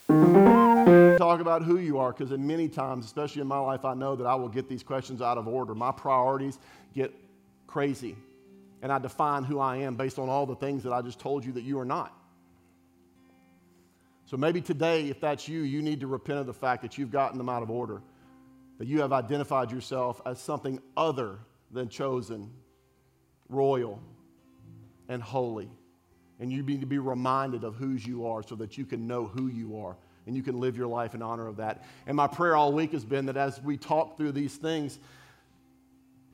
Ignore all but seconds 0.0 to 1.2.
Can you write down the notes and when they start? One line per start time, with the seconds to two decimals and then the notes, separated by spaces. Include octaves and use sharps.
0.09 D#3
0.22 F3
0.34 G3
0.46 A#3 A#5
0.56 C6
0.66 A#5
0.76 G5
0.86 F3 C5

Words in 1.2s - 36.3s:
talk about who you are because in many times, especially in my life, I know that I will get these questions out of order. My priorities get crazy, and I define who I am based on all the things that I just told you that you are not. So maybe today, if that's you, you need to repent of the fact that you've gotten them out of order, that you have identified yourself as something other than chosen, royal, and holy. And you need to be reminded of whose you are so that you can know who you are and you can live your life in honor of that. And my prayer all week has been that as we talk through these things,